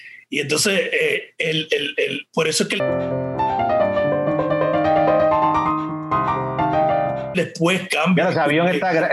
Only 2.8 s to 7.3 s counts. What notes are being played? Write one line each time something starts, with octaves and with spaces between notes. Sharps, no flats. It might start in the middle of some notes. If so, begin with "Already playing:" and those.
Already playing: C3 D5
F2
C3
C2
A5
G5
A#2 F5
D#5
G2 D5
D5
D3
C5
D#3 D5
C5
D#3 D5
C5 D#5
D#3 D5 F5
D#5 G5
D#3 D5 F5
C5 D#5
D#3 D#5 G5
A5 C6
D#3 A5 C6
A#5 D6
D#3 C6 D#6
D#3
C2 C6 D#6
A#5 D6
C3
D#3 F5 A5
D#5 G5
D#3
D5 F5
C2